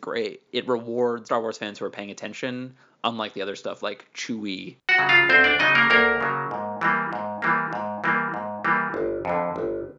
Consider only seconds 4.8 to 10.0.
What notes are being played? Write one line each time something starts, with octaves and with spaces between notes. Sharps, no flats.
F#4 F#5
C#3 F#3
F4 F5
D2 C4 C5
D4 D5
C#3 F#3 D#4 D#5
A#3 A#4
D2 A#3 A#4
C#3 F#3
G#2
E3 G3 A#3
G#2
E3 G3 A#3
G#2
E3 G3 A#3
G#2
E3 G3 A#3
G1
F2 D3
G1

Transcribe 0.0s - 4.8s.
great. It rewards Star Wars fans who are paying attention, unlike the other stuff like Chewie